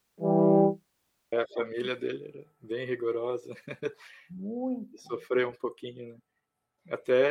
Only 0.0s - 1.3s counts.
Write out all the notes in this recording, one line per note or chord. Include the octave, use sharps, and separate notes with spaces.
E3 G3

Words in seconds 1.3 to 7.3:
é, a família dele era bem rigorosa. Muito. Sofreu um pouquinho, né? Até